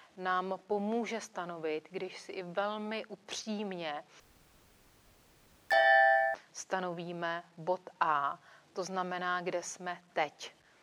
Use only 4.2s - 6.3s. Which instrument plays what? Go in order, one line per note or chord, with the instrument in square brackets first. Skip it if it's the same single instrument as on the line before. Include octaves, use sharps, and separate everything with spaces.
[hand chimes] E5 G5 A6